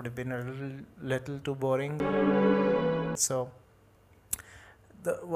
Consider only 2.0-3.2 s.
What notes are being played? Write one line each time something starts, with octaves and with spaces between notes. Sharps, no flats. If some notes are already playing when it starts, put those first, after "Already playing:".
Already playing: D3 G3 C#4
B4
E3 A#3 C#4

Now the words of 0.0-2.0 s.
have been a little, little too boring.